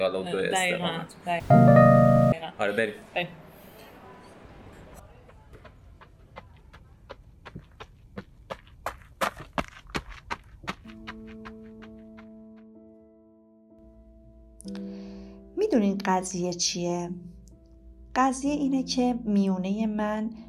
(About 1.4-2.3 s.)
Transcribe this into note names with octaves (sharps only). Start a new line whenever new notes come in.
C3 D#3 F#3 A#3 D#5 F5
D5
D#5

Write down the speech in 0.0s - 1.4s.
حالا تو استقامت.